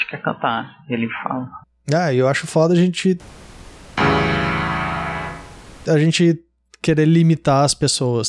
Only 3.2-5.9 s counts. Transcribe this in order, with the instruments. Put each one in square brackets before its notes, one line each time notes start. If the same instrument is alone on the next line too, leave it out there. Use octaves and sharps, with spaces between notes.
[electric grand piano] D2 G2 C#3 E3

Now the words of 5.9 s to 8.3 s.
a gente querer limitar as pessoas